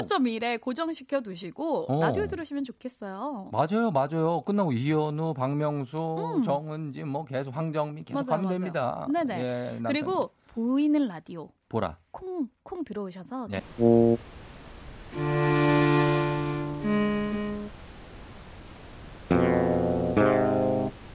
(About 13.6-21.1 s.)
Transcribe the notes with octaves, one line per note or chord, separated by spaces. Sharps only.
A#2
D3 D4 F4
G#3
F2 B2
G#2 C3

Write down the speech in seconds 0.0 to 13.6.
89.1에 고정시켜 두시고, 어. 라디오 들으시면 좋겠어요. 맞아요, 맞아요. 끝나고 이현우, 박명수, 정은지, 뭐 계속 황정민 계속 음. 맞아요, 가면 맞아요. 됩니다. 네네. 예. 그리고 보이는 라디오. 보라. 콩, 콩 들어오셔서 예.